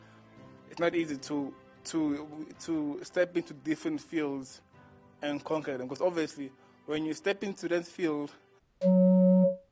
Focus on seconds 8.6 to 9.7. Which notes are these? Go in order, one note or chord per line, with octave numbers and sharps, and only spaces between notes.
F#3